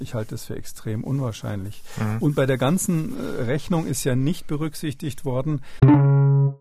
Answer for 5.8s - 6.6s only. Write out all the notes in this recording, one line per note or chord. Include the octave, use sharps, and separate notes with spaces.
C3
D4
C#3